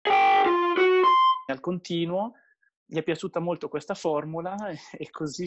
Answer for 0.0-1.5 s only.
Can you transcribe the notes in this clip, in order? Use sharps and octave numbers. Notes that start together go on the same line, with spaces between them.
G#4 G5
F4
F#4
C6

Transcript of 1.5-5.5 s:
al continuo, gli è piaciuta molto questa formula e, e così